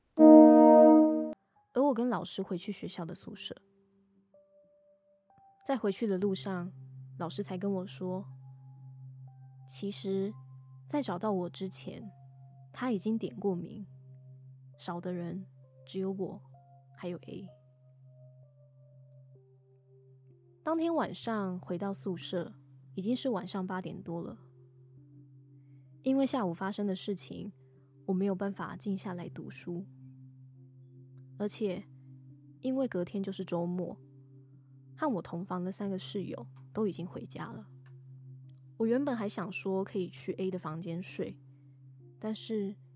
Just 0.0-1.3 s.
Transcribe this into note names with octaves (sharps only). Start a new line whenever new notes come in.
A#3 D#4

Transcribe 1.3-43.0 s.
而我跟老师回去学校的宿舍。在回去的路上，老师才跟我说，其实，在找到我之前，他已经点过名，少的人只有我，还有 A。当天晚上回到宿舍，已经是晚上八点多了。因为下午发生的事情，我没有办法静下来读书，而且因为隔天就是周末。和我同房的三个室友都已经回家了。我原本还想说可以去 A 的房间睡，但是